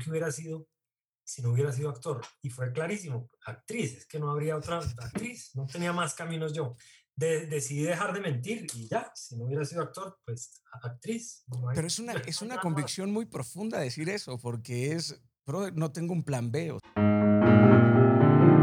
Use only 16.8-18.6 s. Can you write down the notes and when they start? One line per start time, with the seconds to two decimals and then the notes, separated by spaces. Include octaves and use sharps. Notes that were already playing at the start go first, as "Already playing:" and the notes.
16.96 G#2
17.21 G#2
17.42 A#2
17.46 G#2
17.63 C3
17.71 A#2
17.96 C3
18.20 D3
18.41 F3
18.46 D#3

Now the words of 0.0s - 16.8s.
que hubiera sido si no hubiera sido actor. Y fue clarísimo, actriz, es que no habría otra actriz, no tenía más caminos yo. Decidí dejar de mentir y ya, si no hubiera sido actor, pues actriz. Pero es una, es una convicción muy profunda decir eso, porque es, pero no tengo un plan B, o